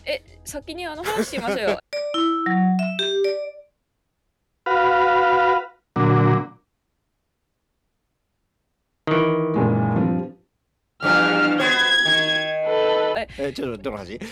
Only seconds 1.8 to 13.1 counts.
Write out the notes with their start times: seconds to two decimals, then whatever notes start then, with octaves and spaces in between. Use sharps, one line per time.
1.93 D5
2.14 E4
2.46 F#3
2.79 E5
2.99 G4
3.24 D5
4.66 F#4 B4 F5
5.96 A#2 D3 F#3
9.07 D#3 E3
9.54 F#1 A#2 G#3
9.96 G2 F3 C4
11.02 E2 G2 F3 F6
11.60 B3 C5 G#6
12.05 D#3
12.65 A4 B4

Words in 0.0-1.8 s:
え先にあの話しましょうよ。